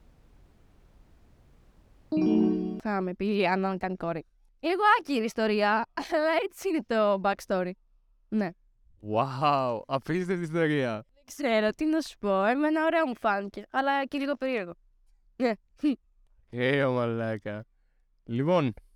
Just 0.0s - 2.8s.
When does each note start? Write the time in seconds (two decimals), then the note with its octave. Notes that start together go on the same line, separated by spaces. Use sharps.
2.12 D#4
2.17 F#3
2.21 F#4
2.26 A3